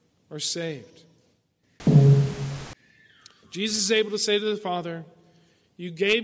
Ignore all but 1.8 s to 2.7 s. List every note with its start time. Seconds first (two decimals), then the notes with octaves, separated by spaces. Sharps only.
1.87 C#3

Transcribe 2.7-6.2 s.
Jesus is able to say to the Father, You gave